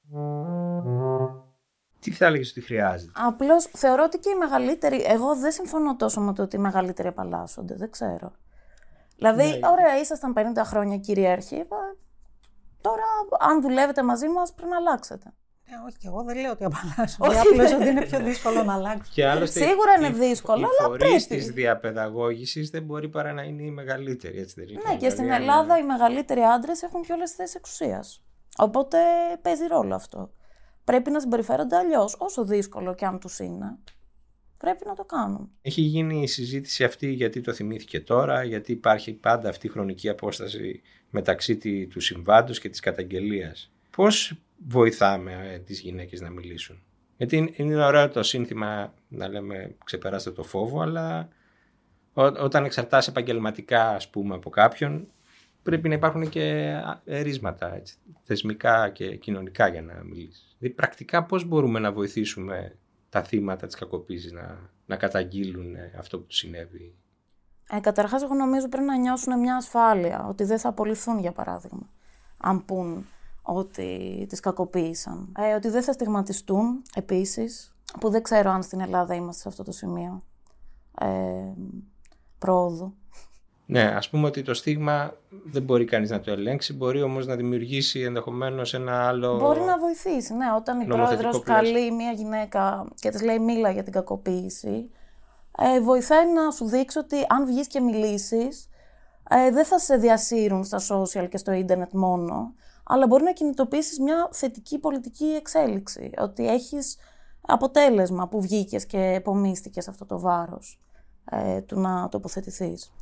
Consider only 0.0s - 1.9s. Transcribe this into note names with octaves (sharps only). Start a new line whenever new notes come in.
D3
F3
B2
C3
C3